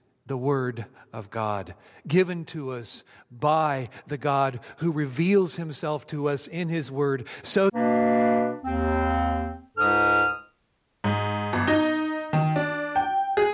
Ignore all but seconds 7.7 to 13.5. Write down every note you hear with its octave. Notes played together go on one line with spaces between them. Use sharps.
B2 A#3 D4 B4
D#2 C4
C#2 G#2 G#3 A4 D#6 F6
G#2
G1
D#4
D#3
D4
G5
G#4